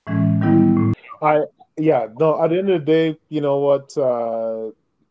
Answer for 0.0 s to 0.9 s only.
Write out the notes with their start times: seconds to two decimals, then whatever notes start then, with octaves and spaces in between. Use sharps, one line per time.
0.07 A2 E3 G#3 C#4
0.41 D#3 G3 B3 E4
0.77 A2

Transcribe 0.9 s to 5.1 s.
I yeah, no, at the end of the day, you know what, uh